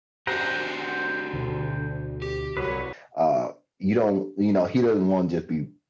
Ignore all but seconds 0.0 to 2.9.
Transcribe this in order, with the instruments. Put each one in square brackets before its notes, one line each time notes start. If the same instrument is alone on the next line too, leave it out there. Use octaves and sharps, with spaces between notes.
[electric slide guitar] D4 F#4 G4 [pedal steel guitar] C5 F#5 A#5
[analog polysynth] D2 [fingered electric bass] B2 D3
[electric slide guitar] G4
[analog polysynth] C2 F#3 C#5 [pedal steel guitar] B4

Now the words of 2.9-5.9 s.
Uh, you don't, you know, he doesn't want to just be